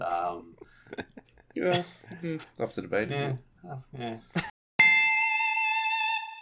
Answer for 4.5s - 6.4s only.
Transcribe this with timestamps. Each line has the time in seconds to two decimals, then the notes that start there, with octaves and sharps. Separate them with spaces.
4.80 A5 C7